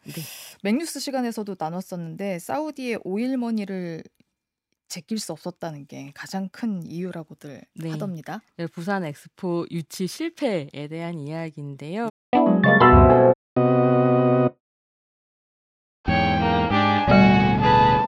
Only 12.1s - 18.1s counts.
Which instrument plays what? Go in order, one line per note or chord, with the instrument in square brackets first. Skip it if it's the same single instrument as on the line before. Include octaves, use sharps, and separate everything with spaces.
[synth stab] B3 D4 E4
[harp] F#3 G#3
[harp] G2 C#6 [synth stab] C#3 G#3 A#3 [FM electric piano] A6
[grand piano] B2 E6 [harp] E5 [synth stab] B5 C6
[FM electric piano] C#2 F#2 [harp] C4 C#4
[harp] E4 A4 C5 [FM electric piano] G#5
[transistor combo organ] C3 B3 F#4 D#5
[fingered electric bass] E2 G#2 [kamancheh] C#5 [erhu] G5
[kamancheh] A#3
[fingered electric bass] G#2 [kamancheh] D4 G4 [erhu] G#5
[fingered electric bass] D1 B2 A3 [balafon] G3 D5 [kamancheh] F#4
[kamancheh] G#4 B4 [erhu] A5